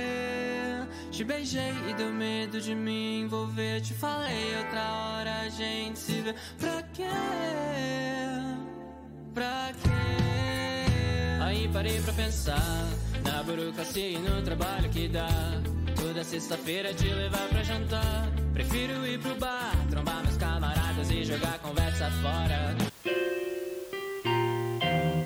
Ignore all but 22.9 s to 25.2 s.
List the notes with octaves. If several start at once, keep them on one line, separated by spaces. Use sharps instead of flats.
F4 F#4 C5 D5
G4
A#2 F4 G4 A#5
E2 D#3 G4 C5 F5 C6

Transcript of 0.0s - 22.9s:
Te beijei e deu medo de me envolver. Te falei outra hora a gente se vê. Pra quê? Pra quê? Aí parei pra pensar na burocracia e no trabalho que dá. Toda sexta-feira te levar pra jantar. Prefiro ir pro bar, trombar meus camaradas e jogar conversa fora.